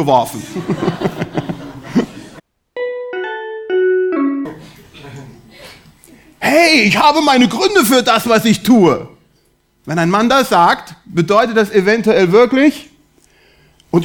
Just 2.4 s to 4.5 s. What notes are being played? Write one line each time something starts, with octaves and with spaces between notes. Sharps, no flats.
B4
F#4
A4
F#4
E4
C#4